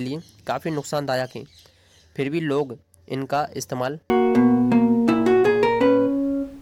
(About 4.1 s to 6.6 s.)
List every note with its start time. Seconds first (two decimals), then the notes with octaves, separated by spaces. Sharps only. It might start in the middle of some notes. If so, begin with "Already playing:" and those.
Already playing: A#3 F#4
4.35 B2
4.72 A#3
5.08 A#2 E4
5.26 F#4
5.44 A#2 G#4
5.63 A#4
5.81 C#4 B4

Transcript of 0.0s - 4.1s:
लिए काफ़ी नुकसानदायक हैं। फिर भी लोग इनका इस्तेमाल